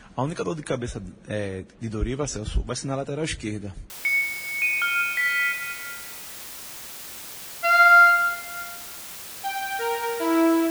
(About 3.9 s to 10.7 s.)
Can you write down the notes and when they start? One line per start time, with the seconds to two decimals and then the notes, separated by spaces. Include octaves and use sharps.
4.05 C#7
4.62 D#7
4.82 F6
5.17 B6
7.64 F5
9.43 G5
9.79 A#4
10.20 E4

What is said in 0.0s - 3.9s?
A única dor de cabeça é, de Doriva, Celso, vai ser na lateral esquerda.